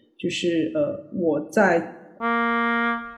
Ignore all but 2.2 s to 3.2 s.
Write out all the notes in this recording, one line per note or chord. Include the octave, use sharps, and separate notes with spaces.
A#3